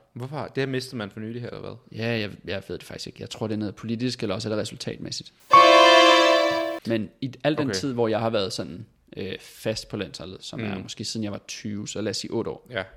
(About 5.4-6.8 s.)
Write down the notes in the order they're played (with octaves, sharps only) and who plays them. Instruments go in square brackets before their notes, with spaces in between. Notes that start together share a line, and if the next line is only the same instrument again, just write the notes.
[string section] E4 D5 [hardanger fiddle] F4 C5 [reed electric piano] C#6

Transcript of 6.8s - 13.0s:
Men i al den Okay. tid, hvor jeg har været sådan øh, fast på landsholdet, som mm. er måske siden jeg var 20, så lad os sige 8 år, Ja.